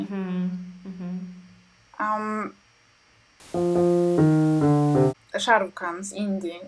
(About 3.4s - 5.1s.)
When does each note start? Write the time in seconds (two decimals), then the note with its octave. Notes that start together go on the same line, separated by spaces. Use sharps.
3.54 F3
3.75 F3
4.18 D#3
4.61 D3
4.95 C3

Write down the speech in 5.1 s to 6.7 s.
z Indii.